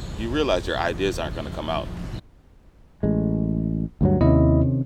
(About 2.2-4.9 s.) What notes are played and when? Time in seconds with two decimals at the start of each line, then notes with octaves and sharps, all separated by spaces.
3.03 A1 G#3
4.01 D2 G2 F#3
4.21 D#2 C3 D#3 C#4 E4 D#5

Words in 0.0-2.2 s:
you realize your ideas aren't going to come out."